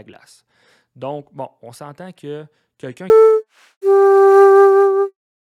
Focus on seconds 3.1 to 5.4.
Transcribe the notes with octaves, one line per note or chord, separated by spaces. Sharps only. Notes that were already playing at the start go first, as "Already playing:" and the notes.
Already playing: A4
G4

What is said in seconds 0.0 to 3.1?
glace. Donc, bon, on s'entend que quelqu'un